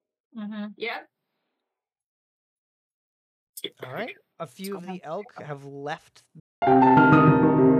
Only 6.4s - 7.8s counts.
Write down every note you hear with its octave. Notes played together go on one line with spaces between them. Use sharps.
F5
C3 G5
C3 A5
D#3 F6
D#3 D#6
D#3
D#3
C3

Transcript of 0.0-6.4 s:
Mm-hmm. Yep. All right. A few of the elk have left